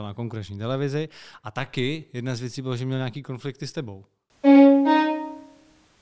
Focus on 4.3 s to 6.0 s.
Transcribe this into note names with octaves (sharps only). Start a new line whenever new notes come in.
C#4
D#4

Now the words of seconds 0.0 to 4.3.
na konkurenční televizi a taky jedna z věcí bylo, že měl nějaký konflikty s tebou.